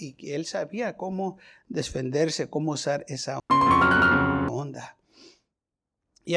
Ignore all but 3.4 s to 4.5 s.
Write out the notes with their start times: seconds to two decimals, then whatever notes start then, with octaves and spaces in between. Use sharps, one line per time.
3.50 C#3 C6
3.61 C6
3.66 F2 C#6
3.81 F#3 F6
3.91 F#6
3.96 F2
4.02 F6
4.11 C#3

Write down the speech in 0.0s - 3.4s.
y que él sabía cómo defenderse, cómo usar esa